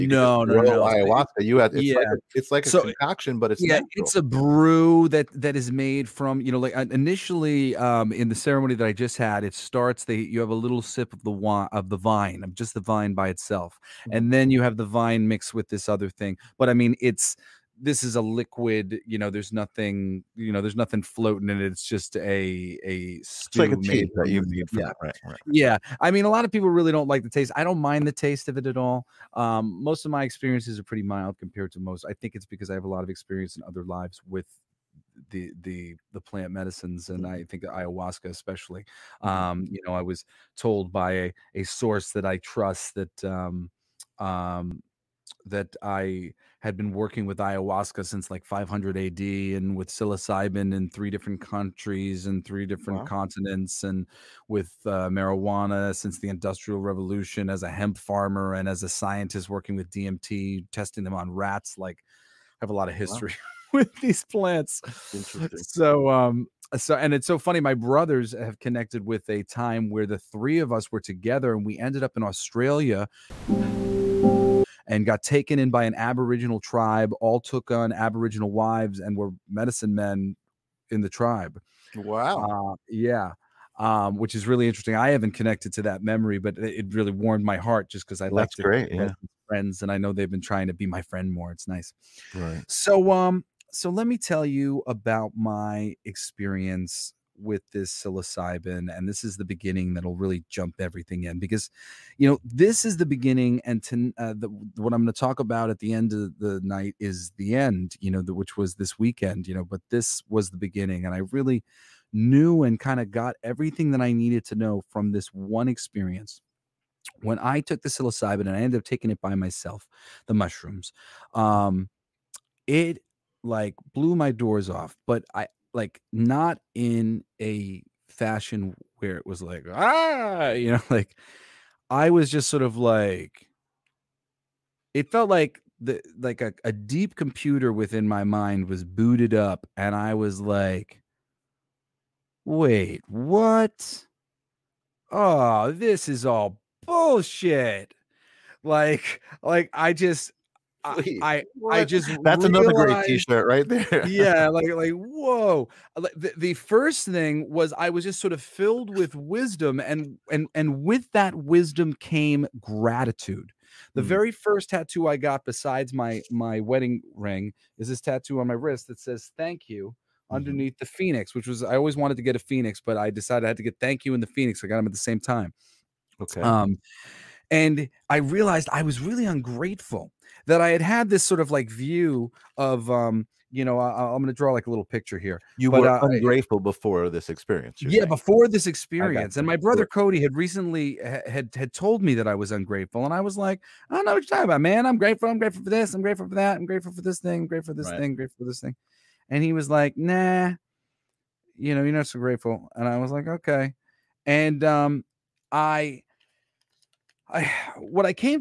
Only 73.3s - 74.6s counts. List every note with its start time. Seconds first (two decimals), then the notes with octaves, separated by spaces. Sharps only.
73.48 A2 G3 C4
74.22 A2 G3 C4